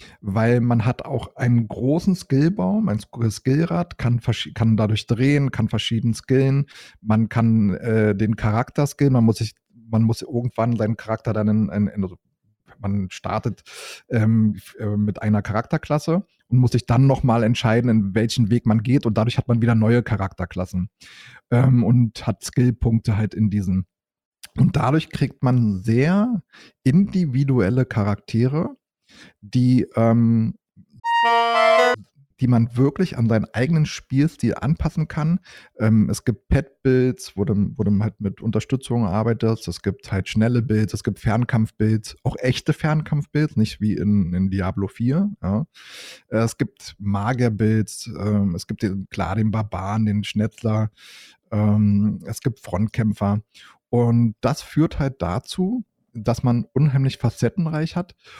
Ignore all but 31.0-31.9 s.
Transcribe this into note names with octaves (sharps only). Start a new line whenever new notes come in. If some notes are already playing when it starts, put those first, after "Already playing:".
A#5
A#3
E5 A5 C6
B3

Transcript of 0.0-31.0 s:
weil man hat auch einen großen Skillbaum, ein Skillrad, kann, kann dadurch drehen, kann verschieden skillen, man kann äh, den Charakter skillen, man muss sich, man muss irgendwann seinen Charakter dann in, in, in also man startet ähm, äh, mit einer Charakterklasse und muss sich dann nochmal entscheiden, in welchen Weg man geht und dadurch hat man wieder neue Charakterklassen ähm, und hat Skillpunkte halt in diesen. Und dadurch kriegt man sehr individuelle Charaktere, die ähm,